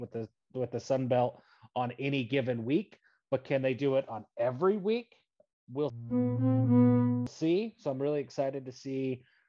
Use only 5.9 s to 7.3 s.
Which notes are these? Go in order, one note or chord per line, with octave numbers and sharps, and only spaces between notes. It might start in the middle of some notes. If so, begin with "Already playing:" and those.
Already playing: A#2
B3
C4
B3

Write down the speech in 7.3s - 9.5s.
see. So I'm really excited to see